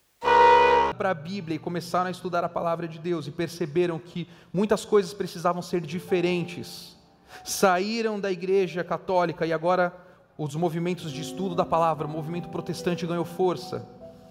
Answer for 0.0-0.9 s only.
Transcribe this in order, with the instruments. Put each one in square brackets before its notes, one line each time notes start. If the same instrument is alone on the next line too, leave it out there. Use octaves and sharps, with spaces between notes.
[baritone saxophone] C#2 [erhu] A#4 [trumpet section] B4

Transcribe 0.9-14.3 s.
para a Bíblia e começaram a estudar a palavra de Deus e perceberam que muitas coisas precisavam ser diferentes, saíram da igreja católica e agora os movimentos de estudo da palavra, o movimento protestante ganhou força.